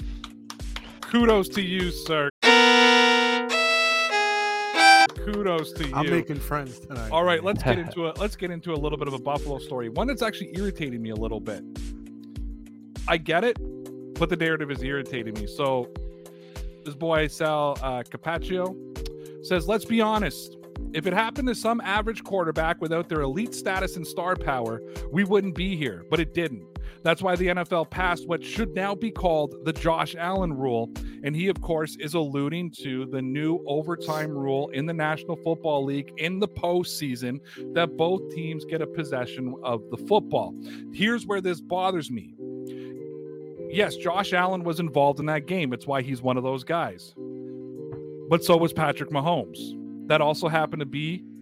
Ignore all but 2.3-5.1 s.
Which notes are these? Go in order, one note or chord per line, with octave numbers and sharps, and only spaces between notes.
B3 A#4
E5
G#4
E4 G5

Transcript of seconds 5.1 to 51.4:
Kudos to you. I'm making friends tonight. All right, let's get into it. Let's get into a little bit of a Buffalo story. One that's actually irritating me a little bit. I get it, but the narrative is irritating me. So this boy Sal uh, Capaccio says, "Let's be honest. If it happened to some average quarterback without their elite status and star power, we wouldn't be here. But it didn't. That's why the NFL passed what should now be called the Josh Allen rule. And he, of course, is alluding to the new overtime rule in the National Football League in the postseason that both teams get a possession of the football. Here's where this bothers me. Yes, Josh Allen was involved in that game. It's why he's one of those guys. But so was Patrick Mahomes. That also happened to be